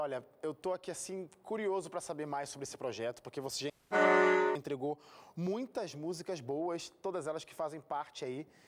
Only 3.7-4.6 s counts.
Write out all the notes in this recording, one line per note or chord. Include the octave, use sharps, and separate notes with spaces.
F#3 G#3 D4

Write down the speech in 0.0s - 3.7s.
Olha, eu tô aqui assim curioso para saber mais sobre esse projeto, porque você já